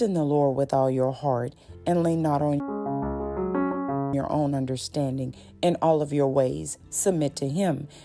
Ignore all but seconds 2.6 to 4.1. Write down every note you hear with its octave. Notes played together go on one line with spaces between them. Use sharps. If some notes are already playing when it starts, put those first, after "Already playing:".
Already playing: C#4
G#3
C#3
C#2
G#3
F#3
C#4
C#4
C#3